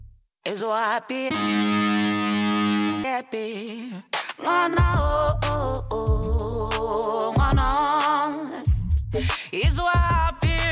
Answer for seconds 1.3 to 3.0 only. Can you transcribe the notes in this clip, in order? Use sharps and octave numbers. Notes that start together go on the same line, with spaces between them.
G#3 D#4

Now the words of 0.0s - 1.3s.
ezoapi